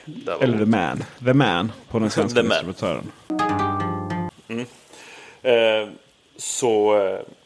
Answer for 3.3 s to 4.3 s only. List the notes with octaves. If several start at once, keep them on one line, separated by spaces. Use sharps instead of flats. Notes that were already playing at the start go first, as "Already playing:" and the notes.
Already playing: F#3 D#4
G#4
G2
G4
F3
F3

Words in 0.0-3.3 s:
Var Eller The. Man. The Man på den svenska distributören.